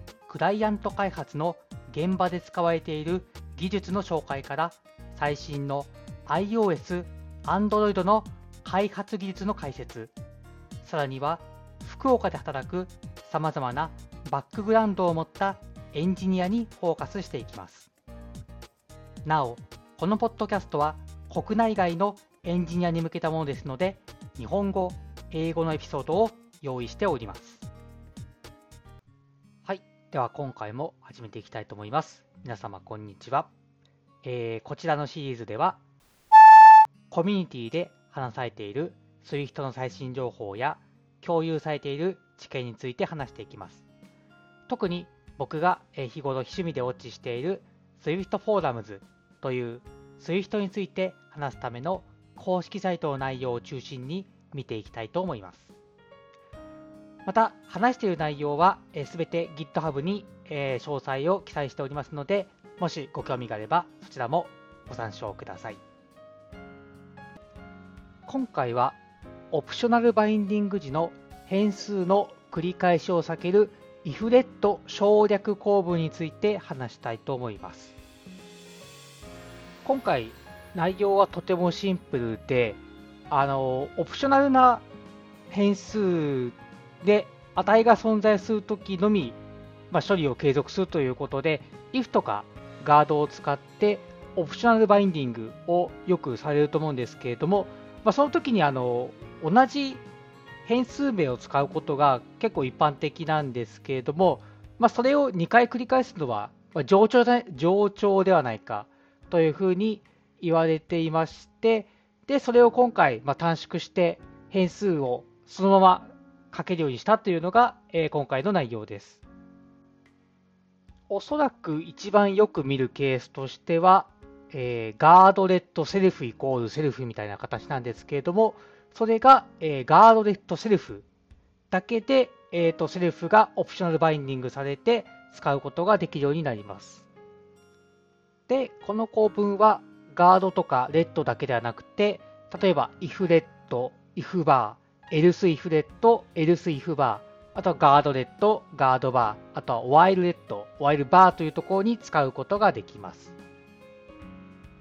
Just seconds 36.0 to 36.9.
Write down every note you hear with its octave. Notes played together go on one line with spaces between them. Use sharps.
A5